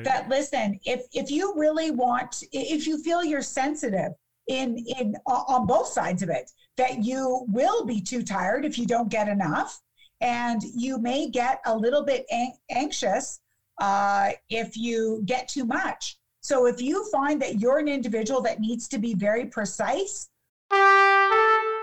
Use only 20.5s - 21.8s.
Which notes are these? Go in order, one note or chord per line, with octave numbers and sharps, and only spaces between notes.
G4
A4